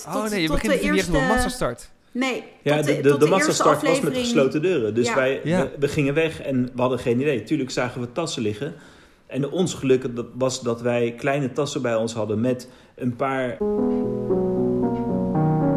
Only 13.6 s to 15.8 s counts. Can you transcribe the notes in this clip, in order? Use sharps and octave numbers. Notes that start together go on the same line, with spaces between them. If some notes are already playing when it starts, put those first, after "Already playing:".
Already playing: G#3
B3
B2
F#3
B2
A#3
F#2
D#3
C#4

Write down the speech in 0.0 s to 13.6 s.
Oh Tot- nee, je tot begint de natuurlijk niet echt eerste- massastart. Nee, Ja, tot de, de, de, tot de de eerste massastart was met gesloten deuren. Dus Ja. wij Ja. we, we gingen weg en we hadden geen idee. Tuurlijk zagen we tassen liggen. En ons geluk dat was dat wij kleine tassen bij ons hadden met een paar